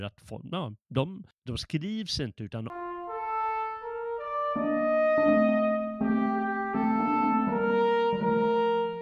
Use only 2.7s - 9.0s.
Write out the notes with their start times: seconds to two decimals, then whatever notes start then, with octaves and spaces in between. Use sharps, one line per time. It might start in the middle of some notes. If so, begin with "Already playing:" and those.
Already playing: F4
3.09 A4
3.82 A#4
4.19 D5
4.55 A#3 D4 D#5
5.18 D4
5.28 A3 C4
6.01 A3 C4 G4
6.38 G4
6.74 A3 C4 A4
6.99 A#3 D4
7.16 D4
7.23 A3 C4
7.47 G3 A#3 A#4
8.13 G3
8.21 F3 A3 A#4